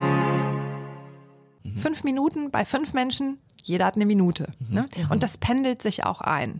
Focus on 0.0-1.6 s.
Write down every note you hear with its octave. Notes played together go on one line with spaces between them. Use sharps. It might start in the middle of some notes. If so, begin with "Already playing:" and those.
Already playing: C#3 F3 G#3